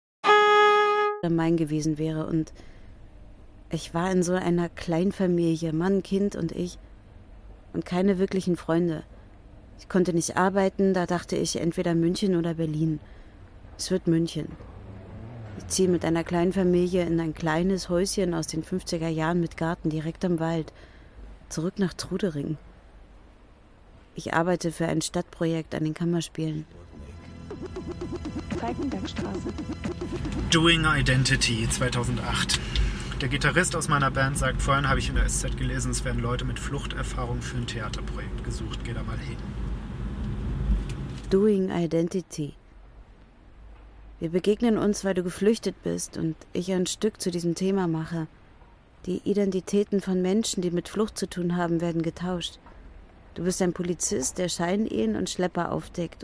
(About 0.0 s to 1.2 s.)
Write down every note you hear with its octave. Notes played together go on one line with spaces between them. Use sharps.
G#4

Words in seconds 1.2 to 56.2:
am Main gewesen wäre und ich war in so einer Kleinfamilie, Mann, Kind und ich und keine wirklichen Freunde. Ich konnte nicht arbeiten, da dachte ich entweder München oder Berlin. Es wird München. Ich ziehe mit einer kleinen Familie in ein kleines Häuschen aus den 50er Jahren mit Garten direkt am Wald. Zurück nach Trudering. Ich arbeite für ein Stadtprojekt an den Kammerspielen. Falkenbergstraße. Doing Identity 2008. Der Gitarrist aus meiner Band sagt, vorhin habe ich in der SZ gelesen, es werden Leute mit Fluchterfahrung für ein Theaterprojekt gesucht. Geh da mal hin. Doing Identity. Wir begegnen uns, weil du geflüchtet bist und ich ein Stück zu diesem Thema mache. Die Identitäten von Menschen, die mit Flucht zu tun haben, werden getauscht. Du bist ein Polizist, der Scheinehen und Schlepper aufdeckt,